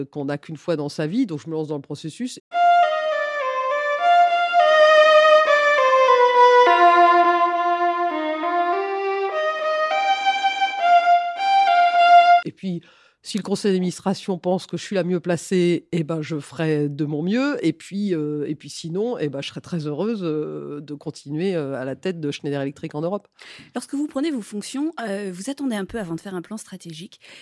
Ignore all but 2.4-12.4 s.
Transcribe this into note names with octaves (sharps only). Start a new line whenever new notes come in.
F5
D#5
D5
C5
D5
F5
F5
D#5
D5
C5
B4
B4
F4
F4
F4
D#4
F4
G4
D#5
D#5
G5
F5
G5
F5
F5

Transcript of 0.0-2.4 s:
qu'on n'a qu'une fois dans sa vie, donc je me lance dans le processus.